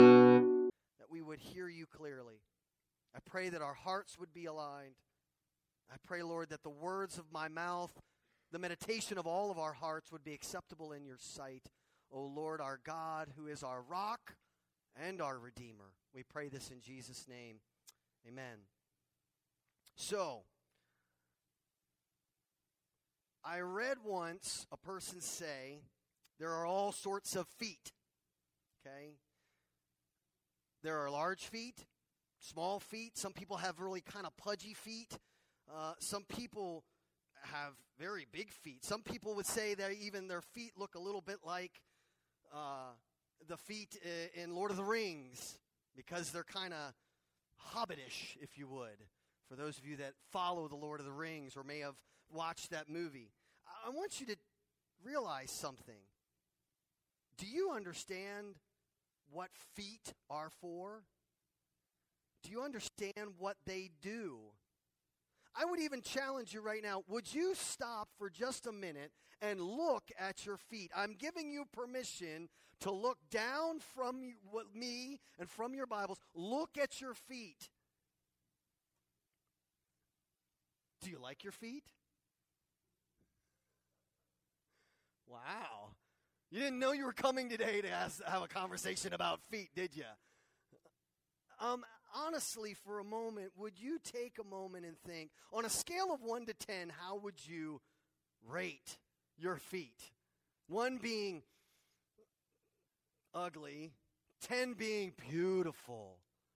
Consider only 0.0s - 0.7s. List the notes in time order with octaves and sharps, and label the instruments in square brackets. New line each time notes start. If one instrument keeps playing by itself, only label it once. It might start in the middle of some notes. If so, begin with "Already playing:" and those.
Already playing: [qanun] B2 D4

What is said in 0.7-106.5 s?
that we would hear you clearly. I pray that our hearts would be aligned. I pray, Lord, that the words of my mouth, the meditation of all of our hearts would be acceptable in your sight. O Lord, our God, who is our rock and our Redeemer. We pray this in Jesus' name. Amen. So, I read once a person say there are all sorts of feet. Okay? There are large feet, small feet. Some people have really kind of pudgy feet. Uh, some people have very big feet. Some people would say that even their feet look a little bit like uh, the feet uh, in Lord of the Rings because they're kind of hobbitish, if you would, for those of you that follow the Lord of the Rings or may have watched that movie. I want you to realize something. Do you understand what feet are for? Do you understand what they do? I would even challenge you right now would you stop for just a minute and look at your feet? I'm giving you permission to look down from me and from your Bibles. Look at your feet. Do you like your feet? Wow. You didn't know you were coming today to ask, have a conversation about feet, did you? Um, honestly, for a moment, would you take a moment and think, on a scale of 1 to 10, how would you rate your feet? 1 being ugly, 10 being beautiful.